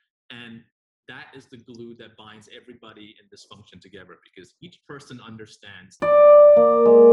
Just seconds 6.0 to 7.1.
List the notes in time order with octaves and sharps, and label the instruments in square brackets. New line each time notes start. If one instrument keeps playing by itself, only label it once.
[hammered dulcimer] D5
A#3
G#3